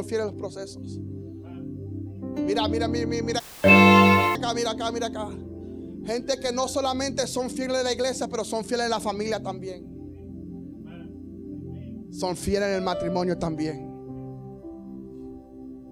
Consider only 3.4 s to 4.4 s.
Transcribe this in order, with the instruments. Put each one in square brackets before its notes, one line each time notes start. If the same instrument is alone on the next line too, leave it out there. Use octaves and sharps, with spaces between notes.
[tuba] G2 [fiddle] F4 A4 [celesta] D5 E7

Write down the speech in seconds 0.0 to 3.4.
fieles en los procesos. Mira, mira, mira, mira